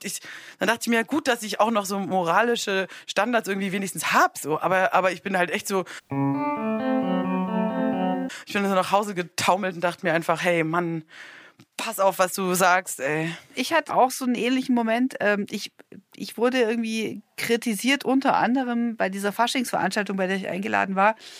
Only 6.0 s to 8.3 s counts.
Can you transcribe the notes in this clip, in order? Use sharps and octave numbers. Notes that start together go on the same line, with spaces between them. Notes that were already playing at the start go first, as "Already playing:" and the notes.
C#3
D4
A3
C4
F#3
F#3
A3
C4
F#3